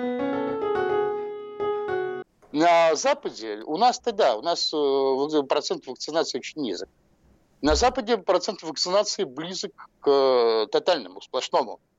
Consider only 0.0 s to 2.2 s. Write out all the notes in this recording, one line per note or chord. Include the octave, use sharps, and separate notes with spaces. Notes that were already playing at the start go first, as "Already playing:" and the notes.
Already playing: B3
C#4
A4
A4
G#4
F#4
G#4
G#4
F#4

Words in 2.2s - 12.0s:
на Западе у нас тогда, у нас э, процент вакцинации очень низок. На Западе процент вакцинации близок к э, тотальному, сплошному.